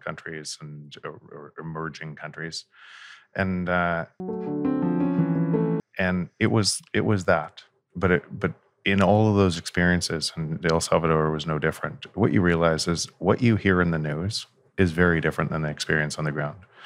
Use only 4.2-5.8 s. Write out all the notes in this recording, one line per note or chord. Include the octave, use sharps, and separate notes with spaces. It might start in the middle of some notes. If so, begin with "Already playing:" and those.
Already playing: F#3
A3
D3
C4
F3
C#4
E3
E3
A3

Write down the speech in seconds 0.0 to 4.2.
countries and or, or emerging countries, and uh,